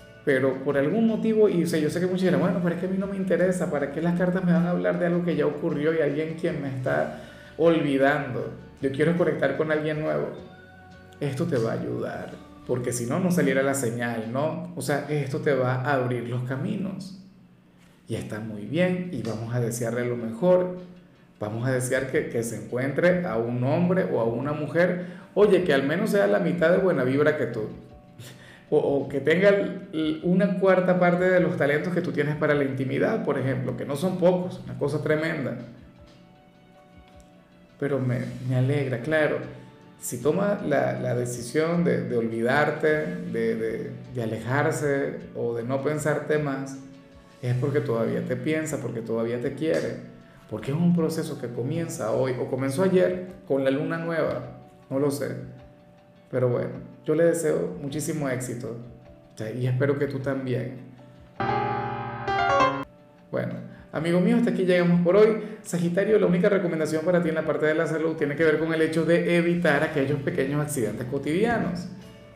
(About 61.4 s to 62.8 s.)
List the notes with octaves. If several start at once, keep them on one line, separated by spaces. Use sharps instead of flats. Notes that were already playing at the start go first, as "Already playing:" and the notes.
Already playing: C2 A#2 G4
G#4
G4
F5
C#5
C#3 C5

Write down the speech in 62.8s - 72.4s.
Bueno, amigo mío, hasta aquí llegamos por hoy. Sagitario, la única recomendación para ti en la parte de la salud tiene que ver con el hecho de evitar aquellos pequeños accidentes cotidianos.